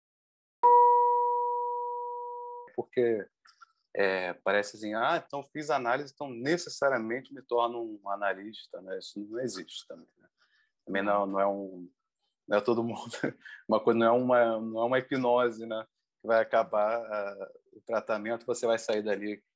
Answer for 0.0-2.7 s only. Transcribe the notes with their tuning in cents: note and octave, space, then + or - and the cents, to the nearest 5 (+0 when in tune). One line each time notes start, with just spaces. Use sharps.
B4 -30 B5 -40